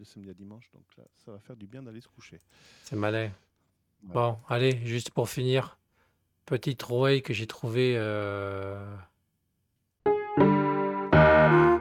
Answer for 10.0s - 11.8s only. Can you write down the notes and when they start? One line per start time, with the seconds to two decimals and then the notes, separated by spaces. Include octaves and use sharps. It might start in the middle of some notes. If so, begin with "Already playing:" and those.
10.06 G#4
10.37 D3 G3
11.13 D#2 D#5
11.49 F4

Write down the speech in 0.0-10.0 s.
samedi à dimanche. Donc là, ça va faire du bien d'aller se coucher. C'est malin. Ouais. Bon, allez, juste pour finir, petite trouvaille que j'ai trouvée euh,